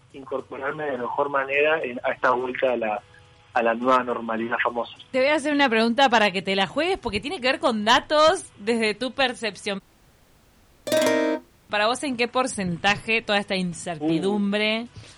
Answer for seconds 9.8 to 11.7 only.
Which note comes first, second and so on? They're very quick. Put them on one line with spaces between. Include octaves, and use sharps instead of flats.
D5 D#4 E4 C4 A#4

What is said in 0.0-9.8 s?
incorporarme de mejor manera en- a esta vuelta a la, a la nueva normalidad famosa. Te voy a hacer una pregunta para que te la juegues porque tiene que ver con datos desde tu percepción.